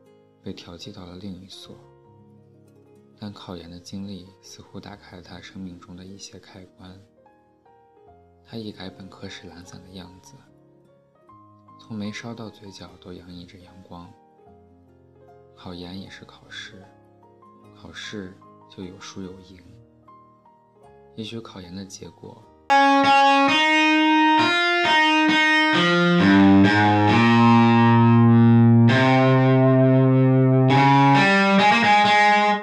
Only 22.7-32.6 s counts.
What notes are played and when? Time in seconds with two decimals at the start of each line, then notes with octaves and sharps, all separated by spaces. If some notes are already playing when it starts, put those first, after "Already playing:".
Already playing: C#4
23.04 C#4
23.49 D#4
24.39 F4
24.85 D#4
25.29 D#4
25.74 F3
26.20 G2
26.64 G#2
27.09 A#2
28.89 C3
30.70 C#3
31.15 G3
31.59 G#3
31.72 A#3
31.84 G#3
32.05 G#3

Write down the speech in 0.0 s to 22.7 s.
被调剂到了另一所，但考研的经历似乎打开了他生命中的一些开关。他一改本科时懒散的样子，从眉梢到嘴角都洋溢着阳光。考研也是考试，考试就有输有赢。也许考研的结果